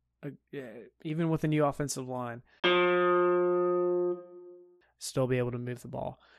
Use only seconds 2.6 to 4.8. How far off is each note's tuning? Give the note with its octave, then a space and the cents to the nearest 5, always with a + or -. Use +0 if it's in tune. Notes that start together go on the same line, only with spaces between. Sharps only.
F3 +30